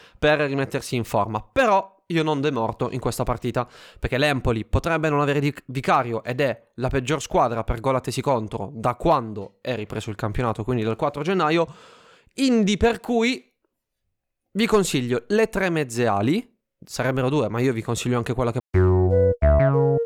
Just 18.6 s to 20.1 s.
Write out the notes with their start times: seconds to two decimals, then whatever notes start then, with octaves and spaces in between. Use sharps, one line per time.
18.74 F#2 F#4
19.10 B4
19.42 D2 E5
19.60 C#3
19.73 A#4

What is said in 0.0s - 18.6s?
per rimettersi in forma. Però io non demorto in questa partita perché l'Empoli potrebbe non avere vicario ed è la peggior squadra per gol attesi contro da quando è ripreso il campionato, quindi dal 4 gennaio. Indi per cui vi consiglio le tre mezze ali, sarebbero due, ma io vi consiglio anche quella che